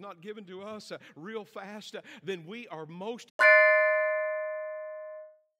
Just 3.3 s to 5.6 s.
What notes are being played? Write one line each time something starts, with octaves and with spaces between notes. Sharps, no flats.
D#5 C6 F#6 A6 C7 D7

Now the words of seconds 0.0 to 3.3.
not given to us uh, real fast, uh, then we are most